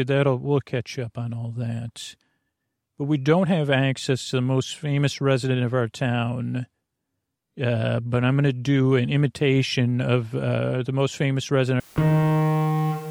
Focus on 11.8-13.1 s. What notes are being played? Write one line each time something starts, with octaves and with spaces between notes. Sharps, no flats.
D#3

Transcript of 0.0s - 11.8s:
that'll, we'll catch up on all that but we don't have access to the most famous resident of our town. Uh, but I'm going to do an imitation of uh, the most famous resident